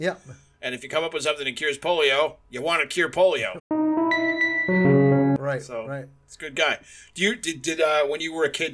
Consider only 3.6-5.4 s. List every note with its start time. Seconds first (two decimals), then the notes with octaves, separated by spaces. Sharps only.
3.71 D#4
3.97 E4
4.11 B6
4.41 B6
4.68 F#3
4.85 C#3
5.12 C#4